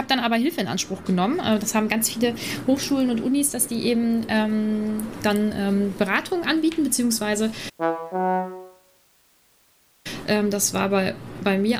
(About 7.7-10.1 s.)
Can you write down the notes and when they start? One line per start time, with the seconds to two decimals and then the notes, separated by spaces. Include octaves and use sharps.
7.80 E3
8.12 F#3